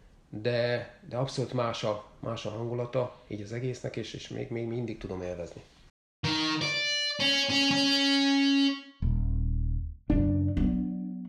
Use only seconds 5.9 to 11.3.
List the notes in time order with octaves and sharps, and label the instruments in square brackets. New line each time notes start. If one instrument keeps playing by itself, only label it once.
[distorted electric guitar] D#3
D5
C#4
C#4
C#4
[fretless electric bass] D#1
[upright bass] F#2 C#3 [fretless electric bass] D4
[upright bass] F#3 B3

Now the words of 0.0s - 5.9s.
de, de abszolút más a, más a hangulata így az egésznek, és, és még, még mindig tudom élvezni.